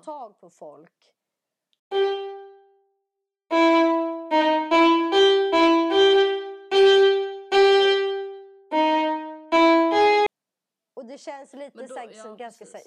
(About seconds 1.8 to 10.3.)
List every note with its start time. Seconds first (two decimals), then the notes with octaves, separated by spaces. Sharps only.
1.92 G4
3.52 E4
4.32 D#4
4.72 E4
5.12 G4
5.53 E4
5.92 G4
6.73 G4
7.52 G4
8.73 D#4
9.52 E4
9.93 G#4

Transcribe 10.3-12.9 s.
Och det känns lite då- så här, ja, som ganska så precis.